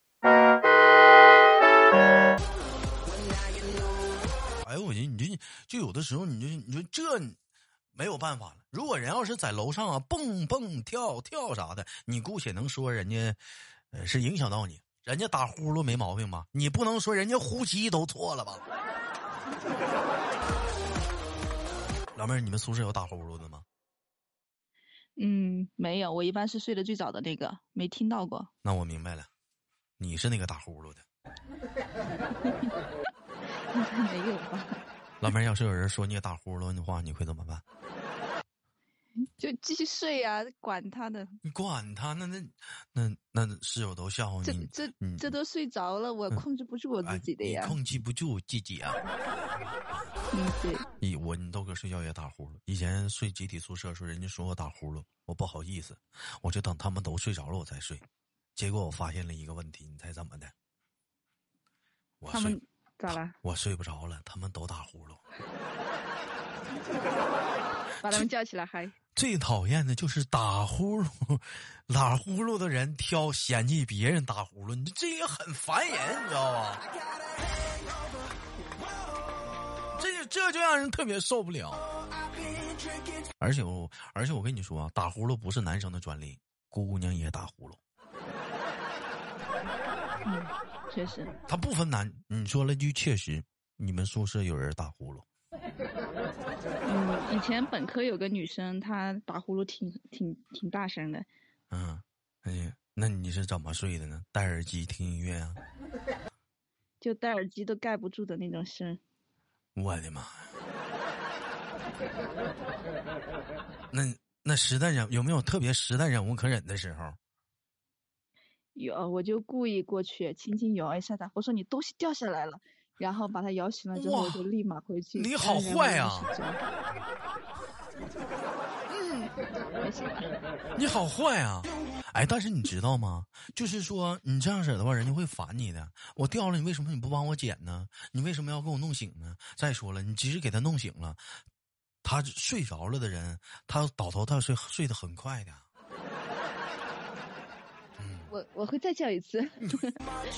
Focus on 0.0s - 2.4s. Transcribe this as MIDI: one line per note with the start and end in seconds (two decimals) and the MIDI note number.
0.25 0.53 47
0.25 0.53 58
0.25 0.53 70
0.64 1.56 51
0.64 1.56 67
0.64 1.56 69
0.64 1.56 71
0.64 1.56 75
0.64 1.56 84
1.60 1.88 61
1.60 1.88 64
1.60 1.88 67
1.60 1.88 69
1.92 2.33 39
1.92 2.33 55
1.92 2.33 73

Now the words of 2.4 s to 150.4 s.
哎呦，我觉你这就有的时候，你就你说这没有办法了。如果人要是在楼上啊蹦蹦跳跳啥的，你姑且能说人家呃是影响到你，人家打呼噜没毛病吧？你不能说人家呼吸都错了吧？老妹儿，你们宿舍有打呼噜的吗？嗯，没有，我一般是睡得最早的那个，没听到过。那我明白了，你是那个打呼噜的。没有吧？老妹儿，要是有人说你打呼噜的话，你会怎么办？就继续睡呀，管他的。你管他？那那那那室友都笑话你。这这这都睡着了，我控制不住我自己的呀。控制不住自己啊。嗯，对。你我你豆哥睡觉也打呼噜。以前睡集体宿舍时候，人家说我打呼噜，我不好意思，我就等他们都睡着了我再睡。结果我发现了一个问题，你猜怎么的？我睡。咋了？我睡不着了，他们都打呼噜，把他们叫起来嗨。最讨厌的就是打呼噜，打呼噜的人挑嫌弃别人打呼噜，你这也很烦人，你知道吧？这这就让人特别受不了。而且我，而且我跟你说啊，打呼噜不是男生的专利，姑娘也打呼噜。嗯确实，他不分男。你说了句确实，你们宿舍有人打呼噜。嗯，以前本科有个女生，她打呼噜挺挺挺大声的。嗯，哎呀，那你是怎么睡的呢？戴耳机听音乐啊？就戴耳机都盖不住的那种声。我的妈呀！那那实在忍有没有特别实在忍无可忍的时候？有，我就故意过去轻轻摇一下他，我说你东西掉下来了，然后把他摇醒了之后，我就立马回去。你好坏呀！嗯，你好坏啊！哎，但是你知道吗？就是说你这样式的话，人家会烦你的。我掉了，你为什么你不帮我捡呢？你为什么要给我弄醒呢？再说了，你即使给他弄醒了，他睡着了的人，他倒头他睡，睡得很快的。我我会再叫一次。